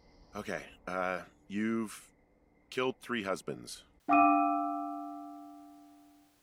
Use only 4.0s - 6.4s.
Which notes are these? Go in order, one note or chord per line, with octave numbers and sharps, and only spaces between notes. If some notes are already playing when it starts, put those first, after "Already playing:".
D4 F5 G5 D6 E6 D#7